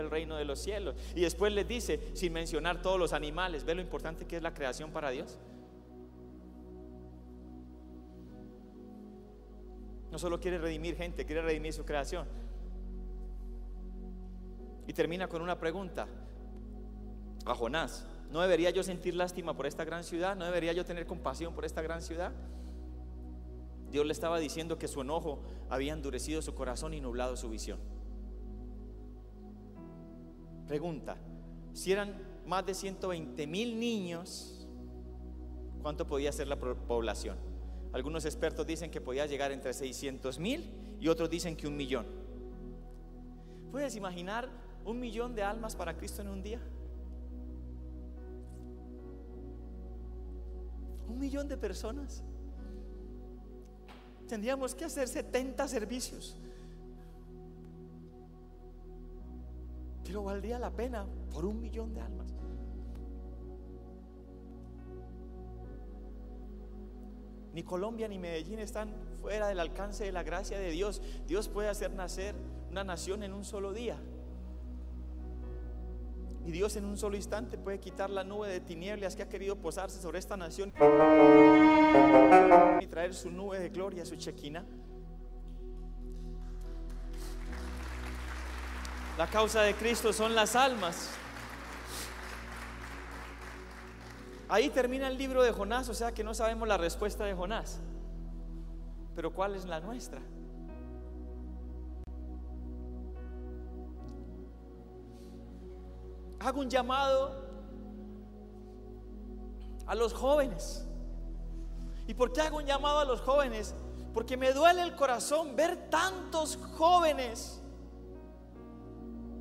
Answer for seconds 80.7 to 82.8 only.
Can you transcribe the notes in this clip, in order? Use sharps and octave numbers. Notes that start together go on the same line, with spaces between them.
D3 D#4
D#3
D3
C#3
C3
F#3
F3